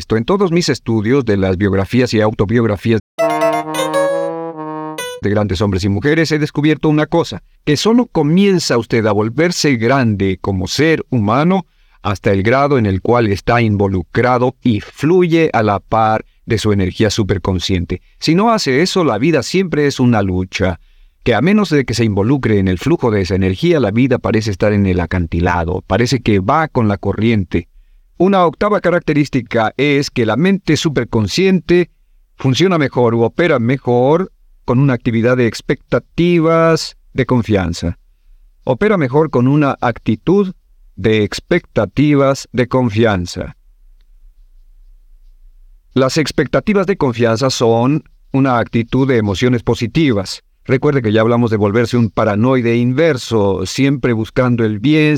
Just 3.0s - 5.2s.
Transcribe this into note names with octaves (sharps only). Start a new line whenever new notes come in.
D#3 E5
F5
E5
F5
D#3
B4
C5
C#5
E3
D#3
B4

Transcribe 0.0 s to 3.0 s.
esto, en todos mis estudios de las biografías y autobiografías